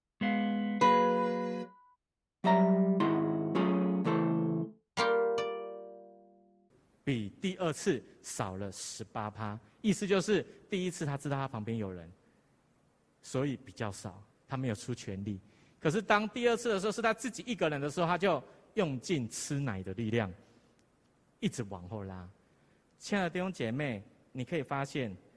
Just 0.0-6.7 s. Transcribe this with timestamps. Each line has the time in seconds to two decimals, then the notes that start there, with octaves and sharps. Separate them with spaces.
0.21 G#3 B3 F5
0.81 F#3 A#3 G#4 B4
2.44 F#3 G3 E5 A#5
3.00 G#2 D#3 G#3 E4 F#4 C6
3.55 F#3 A3 C#4 F4 G#4
4.04 C#2 E3 A3 A4 C5
4.97 G3 A#3 F4 G4
5.38 D5